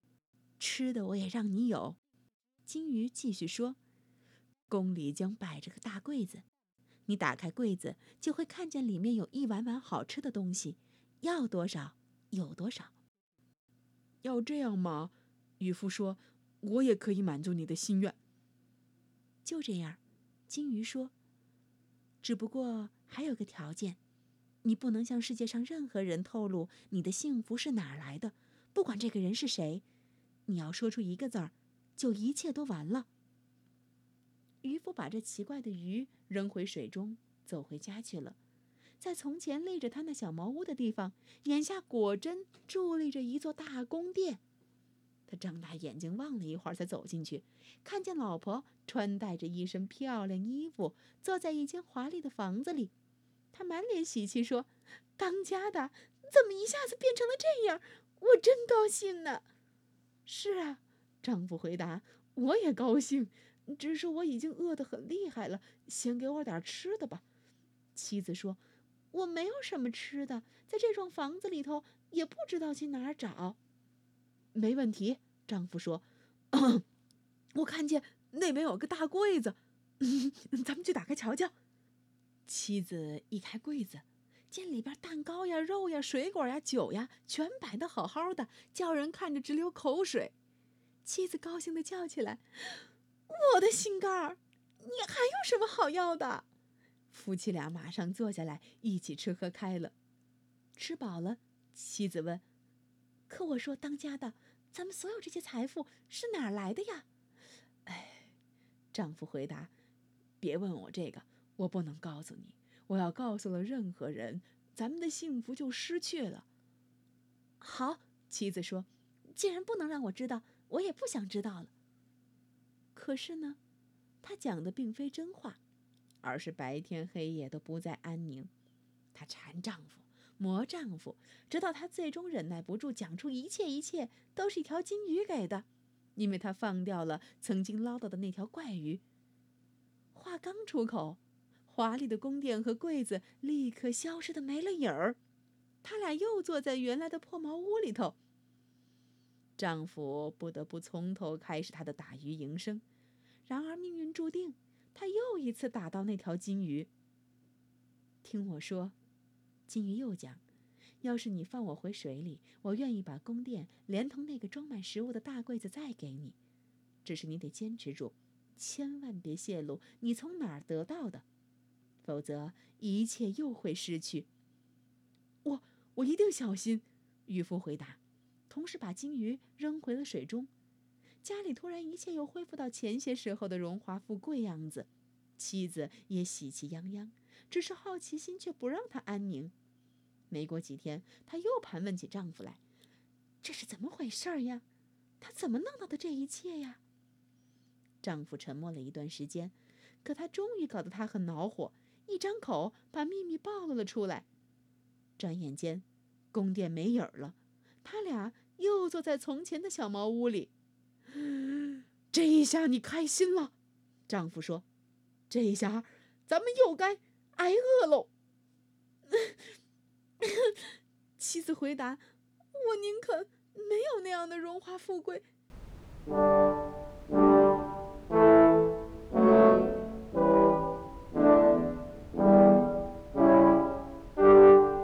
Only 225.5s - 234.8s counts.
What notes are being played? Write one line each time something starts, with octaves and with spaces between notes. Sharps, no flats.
D3 G3 D4
D2 D3 G3 D4
E3 A3 E4 A4
C#2 B2 F#3 A3
E3 G3 C#4 G4 B4
E2 D3 A3 D4
E2 D3 G3
C#3 G3 C#4 E4
D3 G3 D4 G4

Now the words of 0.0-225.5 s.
吃的我也让你有，金鱼继续说：“宫里将摆着个大柜子，你打开柜子就会看见里面有一碗碗好吃的东西，要多少有多少。”要这样吗？渔夫说：“我也可以满足你的心愿。”就这样，金鱼说：“只不过还有个条件，你不能向世界上任何人透露你的幸福是哪儿来的，不管这个人是谁。”你要说出一个字儿，就一切都完了。渔夫把这奇怪的鱼扔回水中，走回家去了。在从前立着他那小茅屋的地方，眼下果真伫立着一座大宫殿。他睁大眼睛望了一会儿，才走进去，看见老婆穿戴着一身漂亮衣服，坐在一间华丽的房子里。他满脸喜气说：“当家的怎么一下子变成了这样？我真高兴呢！”是啊，丈夫回答：“我也高兴，只是我已经饿得很厉害了，先给我点吃的吧。”妻子说：“我没有什么吃的，在这幢房子里头也不知道去哪儿找。”没问题，丈夫说：“我看见那边有个大柜子，咱们去打开瞧瞧。”妻子一开柜子。见里边蛋糕呀、肉呀、水果呀、酒呀，全摆的好好的，叫人看着直流口水。妻子高兴的叫起来：“我的心肝儿，你还有什么好要的？”夫妻俩马上坐下来一起吃喝开了。吃饱了，妻子问：“可我说当家的，咱们所有这些财富是哪儿来的呀？”哎，丈夫回答：“别问我这个，我不能告诉你。”我要告诉了任何人，咱们的幸福就失去了。好，妻子说：“既然不能让我知道，我也不想知道了。”可是呢，她讲的并非真话，而是白天黑夜都不再安宁。她缠丈夫，磨丈夫，直到她最终忍耐不住，讲出一切一切都是一条金鱼给的，因为她放掉了曾经捞到的那条怪鱼。话刚出口。华丽的宫殿和柜子立刻消失的没了影儿，他俩又坐在原来的破茅屋里头。丈夫不得不从头开始他的打鱼营生，然而命运注定，他又一次打到那条金鱼。听我说，金鱼又讲：“要是你放我回水里，我愿意把宫殿连同那个装满食物的大柜子再给你，只是你得坚持住，千万别泄露你从哪儿得到的。”否则，一切又会失去。我我一定小心。”渔夫回答，同时把金鱼扔回了水中。家里突然一切又恢复到前些时候的荣华富贵样子，妻子也喜气洋洋，只是好奇心却不让她安宁。没过几天，她又盘问起丈夫来：“这是怎么回事呀？他怎么弄到的这一切呀？”丈夫沉默了一段时间，可他终于搞得他很恼火。一张口把秘密暴露了出来，转眼间，宫殿没影儿了。他俩又坐在从前的小茅屋里。这一下你开心了，丈夫说：“这一下，咱们又该挨饿喽。”妻子回答：“我宁肯没有那样的荣华富贵，